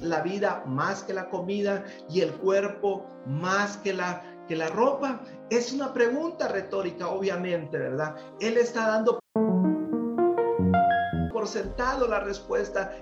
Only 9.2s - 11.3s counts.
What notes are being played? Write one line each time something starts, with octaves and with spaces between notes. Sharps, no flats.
A3
F#3
D#4
A#3
F4
A#4
F#2
F5
G#6
E2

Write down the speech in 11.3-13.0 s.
por sentado la respuesta